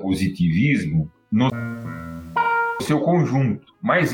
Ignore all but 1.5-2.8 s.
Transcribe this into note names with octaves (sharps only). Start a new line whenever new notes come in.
A#2
E2
A#4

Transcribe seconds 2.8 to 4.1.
seu conjunto, mas